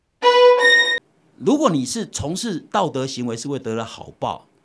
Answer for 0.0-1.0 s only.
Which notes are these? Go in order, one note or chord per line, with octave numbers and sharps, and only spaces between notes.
B4
A#6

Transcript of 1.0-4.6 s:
如果你是从事道德行为是会得了好报，